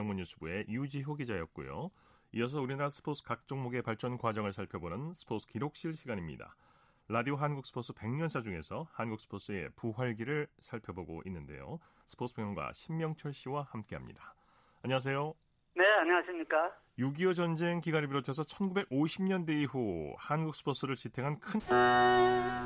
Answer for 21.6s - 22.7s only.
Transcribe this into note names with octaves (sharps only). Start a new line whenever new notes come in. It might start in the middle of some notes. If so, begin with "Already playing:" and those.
B2 F#4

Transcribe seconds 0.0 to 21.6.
영문뉴스부의 유지호 기자였고요. 이어서 우리나라 스포츠 각 종목의 발전 과정을 살펴보는 스포츠 기록실 시간입니다. 라디오 한국 스포츠 100년사 중에서 한국 스포츠의 부활기를 살펴보고 있는데요. 스포츠 평론가 신명철 씨와 함께합니다. 안녕하세요. 네, 안녕하십니까. 6.25 전쟁 기간을 비롯해서 1950년대 이후 한국 스포츠를 지탱한 큰